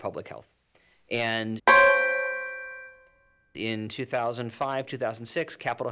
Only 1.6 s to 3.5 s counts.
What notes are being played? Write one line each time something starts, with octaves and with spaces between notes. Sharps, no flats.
C5 C#5 G6 B6 D7